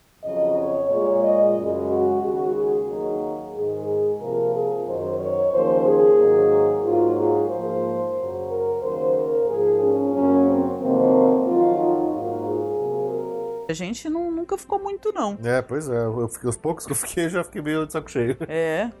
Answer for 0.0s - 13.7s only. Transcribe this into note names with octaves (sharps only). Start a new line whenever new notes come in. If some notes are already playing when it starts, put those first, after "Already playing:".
F2 C#3 F#3 D#5
C#5
A#2 G#3 C#5
D#5
F#2 C#3 G#3
F#4
D#2 C#3 G#3 F#4
G#4
D#2 D#3 F#3 A#3
G#2 D#3 G#3 G#4
C3 F3 A#3 A#4
G#4
F#2 D#3 F#3 C5
C#5
D#2 C#3 F3 A#3 C5
G#4
G#2 D#3 F#3 A#3
G#2 F#3 A#3 F4
G#4
G#2 F3 A#3 C5
F#2 C#3 F#3
A#4
D#2 C#3 F#3 A#3 C5
A#4
G#2 F3 A#3 G#4
C#4
F#2 C#3 F#3 A#3 C#4
C4
F2 C3 D#3 F#3 A#3 C4
F2 D#3 F#3 F4
D#4
G#2 F#3 A#3 F4
G#4
C3 F#3 A#3
A#4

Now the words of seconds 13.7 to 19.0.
A gente não, nunca ficou muito, não. É, pois é. Eu fiquei, os poucos que eu fiquei, já fiquei meio de saco cheio. É.